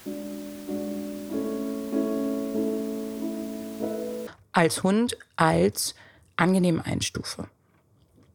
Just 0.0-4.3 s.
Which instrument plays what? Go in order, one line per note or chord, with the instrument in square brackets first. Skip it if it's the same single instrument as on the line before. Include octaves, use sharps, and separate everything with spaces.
[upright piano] G#3 D4 F#4
G#3 D4 F#4
A3 C#4 E4
A3 C#4 E4
A3 C#4 E4
A3 C#4 E4
A3 E4 B4 E5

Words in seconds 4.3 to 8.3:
als Hund als angenehm einstufe.